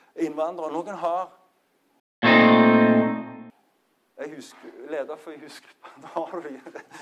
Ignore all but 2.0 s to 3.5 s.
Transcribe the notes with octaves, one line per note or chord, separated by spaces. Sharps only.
A#2 A3 C4 D#4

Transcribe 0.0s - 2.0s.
innvandrere. Noen har